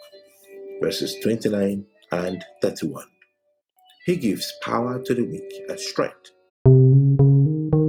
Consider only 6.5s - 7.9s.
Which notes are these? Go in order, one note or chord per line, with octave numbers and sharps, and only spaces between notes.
C3
C#3
C#3
D#3
D#3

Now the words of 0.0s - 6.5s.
verses 29 and 31. He gives power to the weak and strength